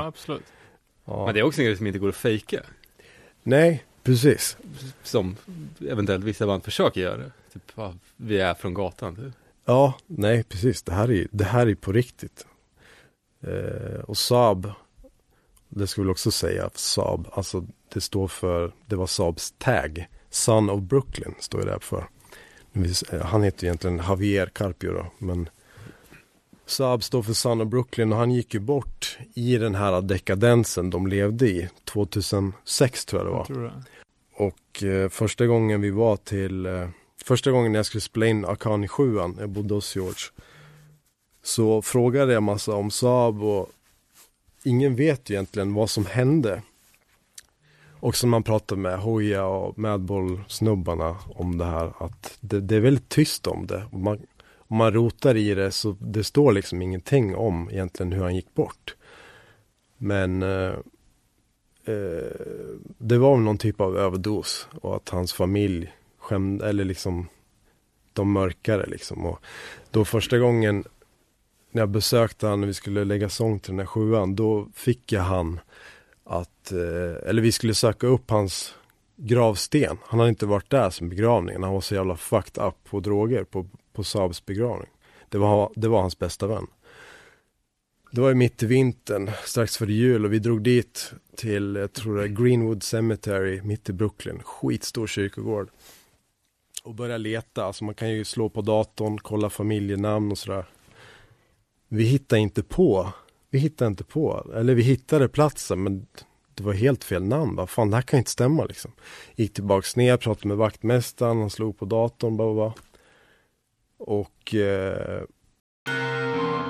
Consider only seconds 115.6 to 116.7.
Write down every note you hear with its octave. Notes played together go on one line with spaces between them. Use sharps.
C3 A#4 F#6 G7
E2 C#4 C6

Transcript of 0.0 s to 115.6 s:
Ja, absolut. Ja. Men det är också en grej som inte går att fejka. Nej, precis. Som eventuellt vissa band försöker göra. Typ, vi är från gatan. Typ. Ja, nej precis. Det här är, det här är på riktigt. Eh, och Saab, det skulle också säga, Saab, alltså det står för, det var Saabs tag. Son of Brooklyn står det för. Han heter egentligen Javier Carpio då, men Saab står för Son of Brooklyn och han gick ju bort i den här dekadensen de levde i. 2006 tror jag det var. Jag tror det. Och eh, första gången vi var till, eh, första gången jag skulle spela in Akani 7 jag bodde hos George. Så frågade jag massa om Saab och ingen vet egentligen vad som hände. Och som man pratar med Hoja och Madball-snubbarna om det här, att det, det är väldigt tyst om det. Man, om man rotar i det så det står liksom ingenting om egentligen hur han gick bort. Men eh, eh, det var någon typ av överdos och att hans familj skämde, eller liksom de mörkare liksom. Och då första gången när jag besökte han och vi skulle lägga sång till den här sjuan, då fick jag han att, eh, eller vi skulle söka upp hans gravsten. Han hade inte varit där som begravningen. Han var så jävla fucked up på droger på, på Saabs begravning. Det var, det var hans bästa vän. Det var ju mitt i vintern, strax före jul och vi drog dit till, jag tror det är Greenwood Cemetery mitt i Brooklyn. Skitstor kyrkogård. Och började leta, alltså man kan ju slå på datorn, kolla familjenamn och sådär. Vi hittade inte på, vi hittade inte på, eller vi hittade platsen men det var helt fel namn. Bara, fan det här kan inte stämma liksom. Gick tillbaks ner, pratade med vaktmästaren, han slog på datorn, bara, bara. Och eh,